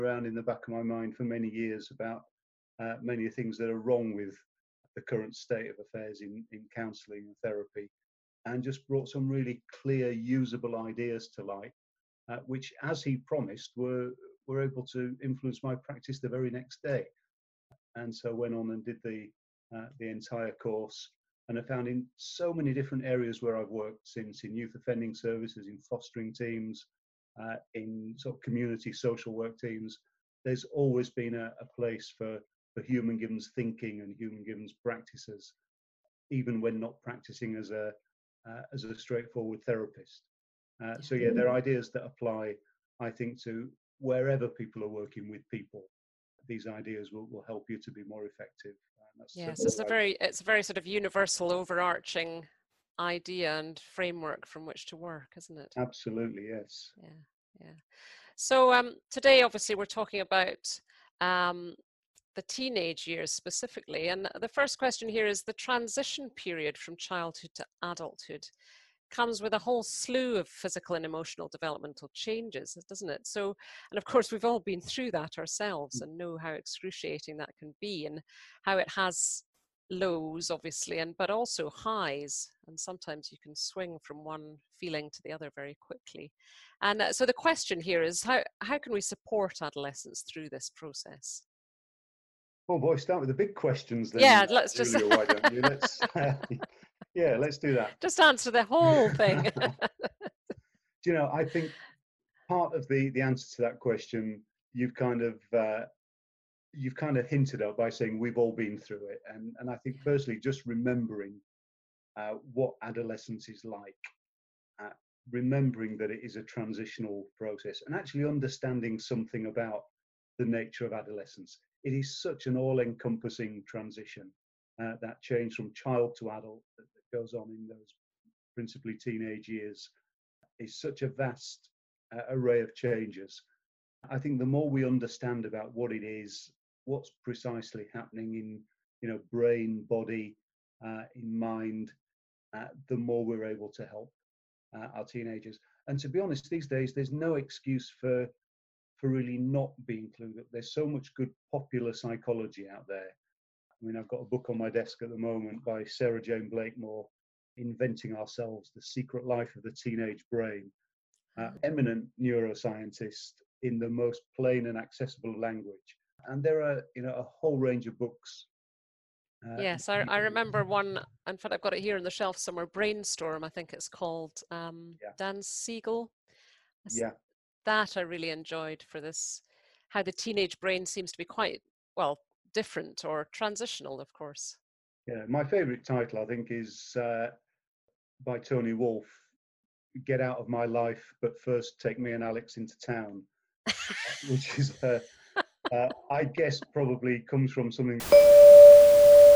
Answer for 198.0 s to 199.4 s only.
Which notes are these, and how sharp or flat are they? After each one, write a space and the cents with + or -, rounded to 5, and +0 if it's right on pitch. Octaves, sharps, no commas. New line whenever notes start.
D5 -15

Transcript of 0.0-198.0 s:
around in the back of my mind for many years about uh, many things that are wrong with the current state of affairs in, in counselling and therapy, and just brought some really clear, usable ideas to light, uh, which, as he promised, were were able to influence my practice the very next day. And so went on and did the uh, the entire course and I found in so many different areas where I've worked since in youth offending services, in fostering teams, uh, in sort of community social work teams, there's always been a, a, place for, for human givens thinking and human givens practices, even when not practicing as a uh, as a straightforward therapist. Uh, so yeah, there are ideas that apply, I think, to wherever people are working with people. These ideas will, will help you to be more effective yes, it's a very it's a very sort of universal, overarching idea and framework from which to work, isn't it? Absolutely, yes. Yeah, yeah. So um, today, obviously, we're talking about um, the teenage years specifically, and the first question here is the transition period from childhood to adulthood comes with a whole slew of physical and emotional developmental changes, doesn't it? So, and of course, we've all been through that ourselves and know how excruciating that can be and how it has lows obviously and but also highs and sometimes you can swing from one feeling to the other very quickly. And uh, so the question here is how how can we support adolescents through this process? Oh boy start with the big questions then yeah let's Julia, just you? Let's uh, yeah, let's do that. Just answer the whole thing. do you know, I think part of the the answer to that question you've kind of uh, you've kind of hinted at by saying we've all been through it, and and I think firstly just remembering uh, what adolescence is like, uh, remembering that it is a transitional process, and actually understanding something about the nature of adolescence. It is such an all-encompassing transition. Uh, that change from child to adult goes on in those principally teenage years is such a vast uh, array of changes. I think the more we understand about what it is, what's precisely happening in you know brain, body, uh, in mind, uh, the more we're able to help uh, our teenagers. And to be honest, these days there's no excuse for for really not being clued up. There's so much good popular psychology out there. I mean, I've got a book on my desk at the moment by Sarah-Jayne Blakemore, Inventing Ourselves The Secret Life of the Teenage Brain. Uh, eminent neuroscientist in the most plain and accessible language. And there are, you know, a whole range of books. Uh, yes, I, I remember one. In fact, I've got it here on the shelf somewhere. Brainstorm, I think it's called. Um, yeah. Dan Siegel. Yeah. That I really enjoyed for this. How the teenage brain seems to be quite well different or transitional, of course. Yeah, my favourite title I think is uh, by Tony Wolf. Get out of my life, but first take me and Alex into town, which is, uh, uh, I guess, probably comes from something